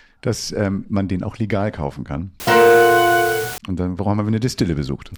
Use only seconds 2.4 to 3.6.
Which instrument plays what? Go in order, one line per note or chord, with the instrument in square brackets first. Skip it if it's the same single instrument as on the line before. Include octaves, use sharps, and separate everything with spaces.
[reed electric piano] A#2 [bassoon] F4 [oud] A4 A#4 C5 [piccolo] F#5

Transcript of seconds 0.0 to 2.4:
dass ähm, man den auch legal kaufen kann.